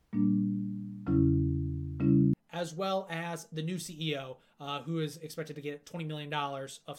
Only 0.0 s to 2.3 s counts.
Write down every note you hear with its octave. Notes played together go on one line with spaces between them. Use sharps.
A#2 G3 A#3 D4
E2 C#3 F#3 C#4 E4
C#3 G3 C#4 E4